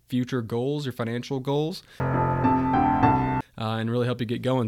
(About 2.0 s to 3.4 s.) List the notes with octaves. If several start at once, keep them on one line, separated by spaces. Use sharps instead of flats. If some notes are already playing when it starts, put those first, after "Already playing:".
Already playing: F1 C3
F2
C3 A5
D2 G5
C2 A5